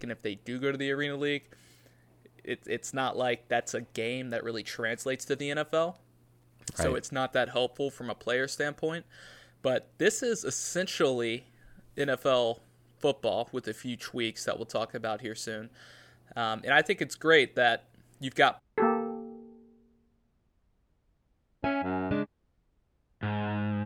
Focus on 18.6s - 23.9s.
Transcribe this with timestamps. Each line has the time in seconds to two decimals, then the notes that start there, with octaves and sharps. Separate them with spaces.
18.78 A#3 G4 A4
21.64 C#4 E5 G#5
21.84 F#2
22.11 C#3 G#3 D4
23.23 G#2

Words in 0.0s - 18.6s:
and if they do go to the arena league, it, it's not like that's a game that really translates to the NFL. So Right. it's not that helpful from a player standpoint. But this is essentially NFL football with a few tweaks that we'll talk about here soon. Um, and I think it's great that you've got